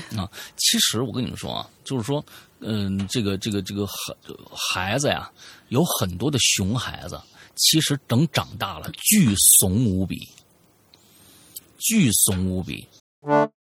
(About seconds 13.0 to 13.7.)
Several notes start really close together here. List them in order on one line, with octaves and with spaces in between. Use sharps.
D3 D4 A3